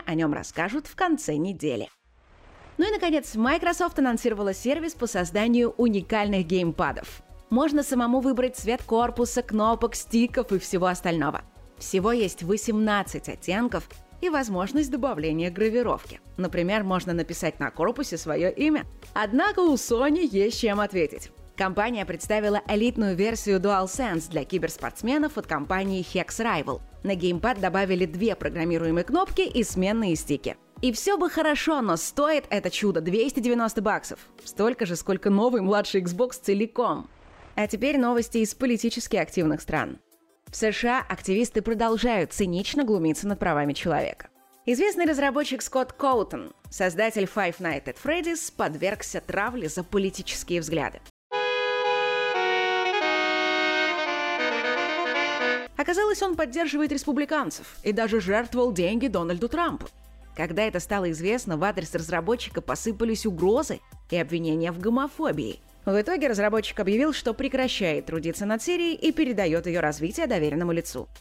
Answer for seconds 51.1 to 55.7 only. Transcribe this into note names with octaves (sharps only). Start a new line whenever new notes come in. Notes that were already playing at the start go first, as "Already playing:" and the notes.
G#4 B4
G#4 B4
F#4 A#4
F#4
G#4
D#4 F#4
F4
D#4
D4 F4
B3 D#4
A#3 D4
B3 D#4
D4 F4
D#4
F4
B3 D#4
D4 F4
B3 D#4